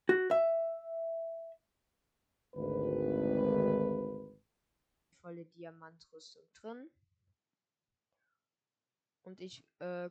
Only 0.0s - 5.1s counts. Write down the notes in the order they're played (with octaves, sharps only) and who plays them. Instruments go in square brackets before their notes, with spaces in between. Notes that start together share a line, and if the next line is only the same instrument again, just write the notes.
[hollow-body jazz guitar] F#4
E5
[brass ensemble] G#1 D2 B4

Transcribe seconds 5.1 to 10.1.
volle Diamantrüstung drin. Und ich äh,